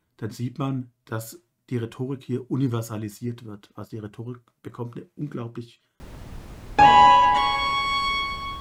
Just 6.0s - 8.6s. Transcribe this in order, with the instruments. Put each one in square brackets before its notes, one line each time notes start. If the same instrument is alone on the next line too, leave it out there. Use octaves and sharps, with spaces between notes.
[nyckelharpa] C#5 B5 [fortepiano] G#5
[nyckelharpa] C#6